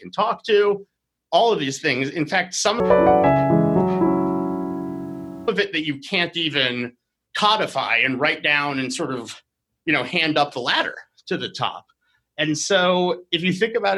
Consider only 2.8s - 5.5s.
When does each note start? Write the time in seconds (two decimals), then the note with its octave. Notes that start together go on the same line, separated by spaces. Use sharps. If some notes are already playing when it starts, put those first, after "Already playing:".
Already playing: F#3 A4 C#5
2.90 B4 D5
2.98 C#4 E4
3.06 D5 F#5
3.24 C#3 E5 G#5
3.50 E3 G#3
3.76 F#3
4.01 E4
4.06 C#4